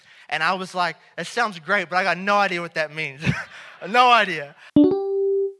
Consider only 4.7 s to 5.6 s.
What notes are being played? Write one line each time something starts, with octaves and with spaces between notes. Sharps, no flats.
D4
F#4
G4